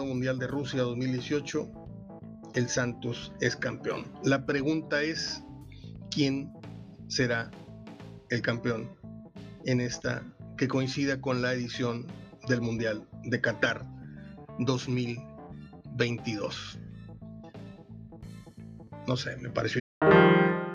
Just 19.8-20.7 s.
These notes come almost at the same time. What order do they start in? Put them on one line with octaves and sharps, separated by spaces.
D#3 G3 F3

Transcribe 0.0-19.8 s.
Mundial de Rusia 2018, el Santos es campeón. La pregunta es, ¿quién será el campeón en esta que coincida con la edición del Mundial de Qatar 2022? no sé, me pareció